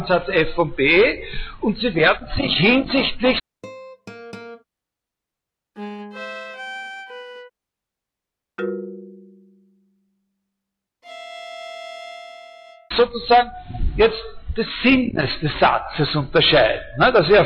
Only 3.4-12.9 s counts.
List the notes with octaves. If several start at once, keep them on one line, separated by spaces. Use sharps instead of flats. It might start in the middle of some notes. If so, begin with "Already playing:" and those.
C5
A#3
A#3
G#3
C5 E5
G5
B4
G3 F4 F#4 A#4 B4
E5 F5